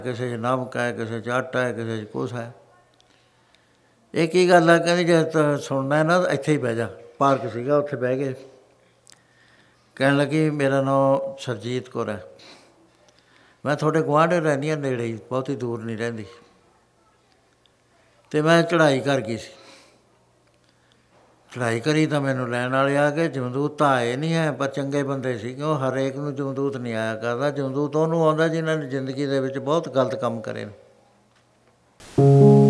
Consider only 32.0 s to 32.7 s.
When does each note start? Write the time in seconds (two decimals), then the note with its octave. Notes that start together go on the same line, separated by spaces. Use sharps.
32.18 C#3
32.41 G#3